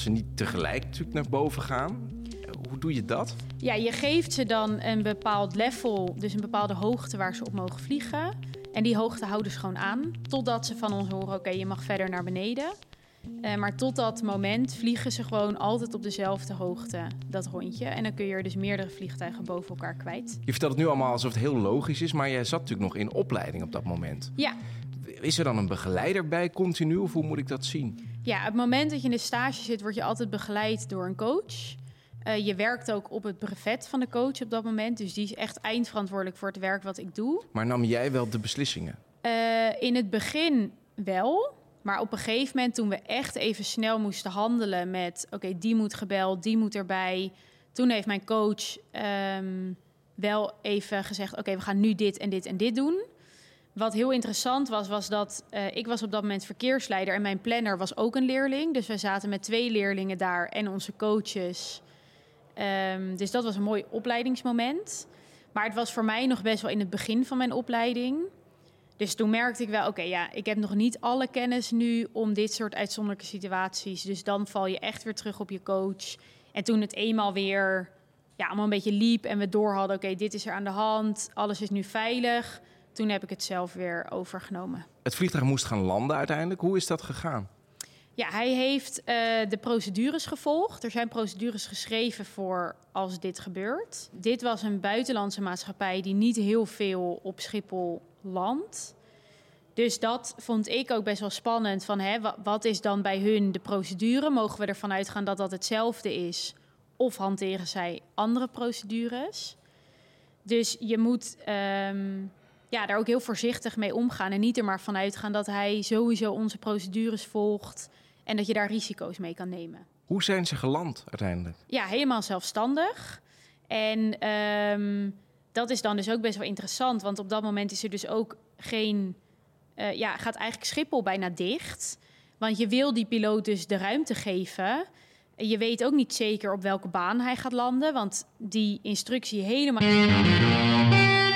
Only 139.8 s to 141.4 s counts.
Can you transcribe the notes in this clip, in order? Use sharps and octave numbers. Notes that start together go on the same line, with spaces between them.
G#3
G2
F3
A#2
G4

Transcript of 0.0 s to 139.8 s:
ze niet tegelijk natuurlijk naar boven gaan. Hoe doe je dat? Ja, je geeft ze dan een bepaald level, dus een bepaalde hoogte waar ze op mogen vliegen. En die hoogte houden ze gewoon aan, totdat ze van ons horen: oké, je mag verder naar beneden. Uh, maar tot dat moment vliegen ze gewoon altijd op dezelfde hoogte, dat rondje. En dan kun je er dus meerdere vliegtuigen boven elkaar kwijt. Je vertelt het nu allemaal alsof het heel logisch is, maar jij zat natuurlijk nog in opleiding op dat moment. Ja. Is er dan een begeleider bij continu of hoe moet ik dat zien? Ja, op het moment dat je in de stage zit, word je altijd begeleid door een coach. Uh, je werkt ook op het brevet van de coach op dat moment. Dus die is echt eindverantwoordelijk voor het werk wat ik doe. Maar nam jij wel de beslissingen? Uh, in het begin wel. Maar op een gegeven moment, toen we echt even snel moesten handelen met: oké, die moet gebeld, die moet erbij. Toen heeft mijn coach um, wel even gezegd: oké, we gaan nu dit en dit en dit doen. Wat heel interessant was, was dat uh, ik was op dat moment verkeersleider en mijn planner was ook een leerling. Dus we zaten met twee leerlingen daar en onze coaches. Um, dus dat was een mooi opleidingsmoment. Maar het was voor mij nog best wel in het begin van mijn opleiding. Dus toen merkte ik wel, oké, ja, ik heb nog niet alle kennis nu om dit soort uitzonderlijke situaties. Dus dan val je echt weer terug op je coach. En toen het eenmaal weer ja, allemaal een beetje liep en we door hadden, oké, dit is er aan de hand, alles is nu veilig. Toen heb ik het zelf weer overgenomen. Het vliegtuig moest gaan landen uiteindelijk. Hoe is dat gegaan? Ja, hij heeft uh, de procedures gevolgd. Er zijn procedures geschreven voor als dit gebeurt. Dit was een buitenlandse maatschappij die niet heel veel op Schiphol landt. Dus dat vond ik ook best wel spannend. Van, hè, wat is dan bij hun de procedure? Mogen we ervan uitgaan dat dat hetzelfde is? Of hanteren zij andere procedures? Dus je moet um, ja, daar ook heel voorzichtig mee omgaan. En niet er maar vanuit gaan dat hij sowieso onze procedures volgt. En dat je daar risico's mee kan nemen. Hoe zijn ze geland uiteindelijk? Ja, helemaal zelfstandig. En um, dat is dan dus ook best wel interessant. Want op dat moment is er dus ook geen. Uh, ja, gaat eigenlijk Schiphol bijna dicht. Want je wil die piloot dus de ruimte geven. Je weet ook niet zeker op welke baan hij gaat landen. Want die instructie helemaal